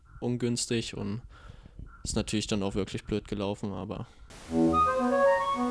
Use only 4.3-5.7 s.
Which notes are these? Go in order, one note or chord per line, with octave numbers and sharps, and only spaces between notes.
E2
D#6
C5
B3
C#5
A#5
C#6
B3